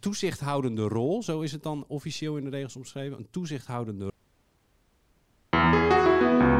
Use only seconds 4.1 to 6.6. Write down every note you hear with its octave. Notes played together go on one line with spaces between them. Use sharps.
E2
G#4
F#4
E4
B3
C#2